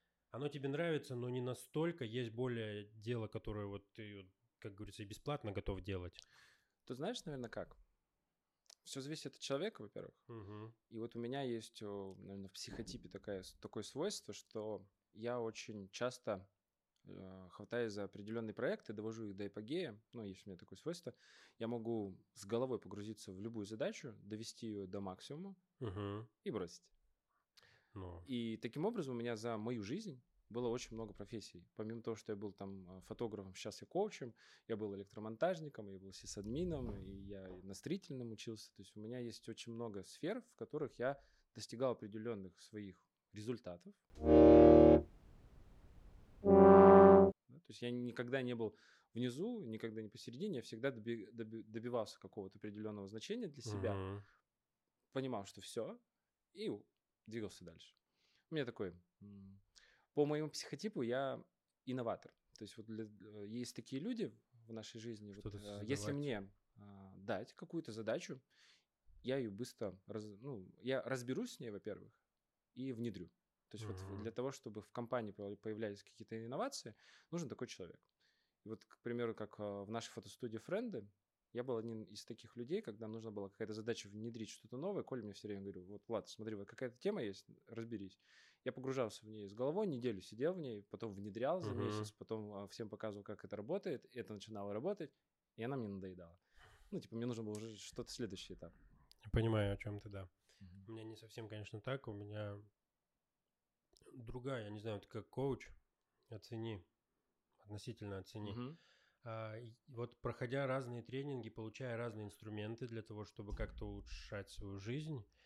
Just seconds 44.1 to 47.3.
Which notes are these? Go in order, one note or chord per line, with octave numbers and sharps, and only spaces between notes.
D#2 A#2
F#2 G3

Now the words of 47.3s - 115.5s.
Да. То есть я никогда не был внизу, никогда не посередине, я всегда доби- доби- добивался какого-то определенного значения для себя, мгм. понимал, что все, и двигался дальше. У меня такой... По моему психотипу я инноватор. То есть вот для- э, есть такие люди в нашей жизни. вот, э, если мне а, дать какую-то задачу, я ее быстро... раз- ну, я разберусь с ней, во-первых, и внедрю. То есть вот Мгм. для того, чтобы в компании появ- появлялись какие-то инновации, нужен такой человек. И вот, к примеру, как а, в нашей фотостудии «Френды», я был один из таких людей, когда нужно было какая-то задача внедрить что-то новое. Коля мне все время говорил, вот, Влад, смотри, вот какая-то тема есть, разберись. Я погружался в нее с головой, неделю сидел в ней, потом внедрял за Мгм. месяц, потом а, всем показывал, как это работает. Это начинало работать, и она мне надоедала. Ну, типа, мне нужно было уже что-то следующий этап. Понимаю, о чем ты, да. У меня не совсем, конечно, так. У меня другая, я не знаю, ты как коуч, оцени, относительно оцени. Мгм. А, вот проходя разные тренинги, получая разные инструменты для того, чтобы как-то улучшать свою жизнь,